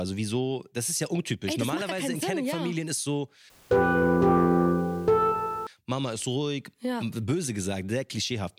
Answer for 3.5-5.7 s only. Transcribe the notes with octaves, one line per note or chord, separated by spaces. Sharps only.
F2 G4 B4
G4
A4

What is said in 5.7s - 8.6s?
Mama ist ruhig, Ja. böse gesagt, sehr klischeehaft.